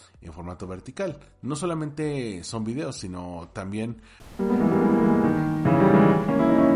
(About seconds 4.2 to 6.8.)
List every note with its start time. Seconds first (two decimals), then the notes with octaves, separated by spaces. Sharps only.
4.39 G3 A#3
4.49 G#3 B3
4.60 E3 G#3
4.71 G3 A#3
4.81 E3 G#3
4.94 A#3
5.02 E3 G#3
5.24 D#3
5.65 C#3 E3
5.80 D#3 G3
5.94 E3 G#3
6.28 A#3 C#4
6.39 E4
6.49 D#4
6.58 C#4 E4